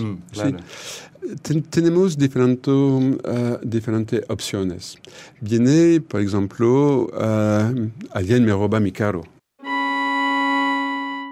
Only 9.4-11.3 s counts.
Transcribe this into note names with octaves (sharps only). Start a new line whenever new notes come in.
C#4 B5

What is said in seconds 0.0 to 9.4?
Mm, sí. claro. Ten- tenemos diferente, eh, diferentes opciones. Viene, por ejemplo, eh, alguien me roba mi carro,